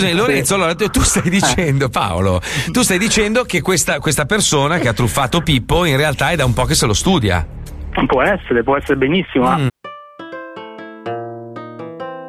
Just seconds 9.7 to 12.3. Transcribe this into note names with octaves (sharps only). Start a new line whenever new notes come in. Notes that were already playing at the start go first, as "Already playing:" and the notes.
D5
E4
C5
A3
E4
A#2
D#4
E3
C4